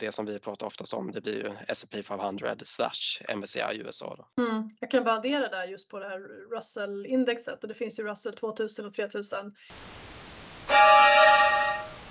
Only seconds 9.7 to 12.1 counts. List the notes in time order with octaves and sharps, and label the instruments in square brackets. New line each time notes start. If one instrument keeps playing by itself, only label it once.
[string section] D5 D#5 G#5 E6 F6 A#6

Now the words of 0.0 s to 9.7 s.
det som vi pratar oftast om det blir ju S&P 500 slash MSCI USA. Då. Mm. Jag kan bara addera där just på det här Russell-indexet och det finns ju Russell 2000 och 3000.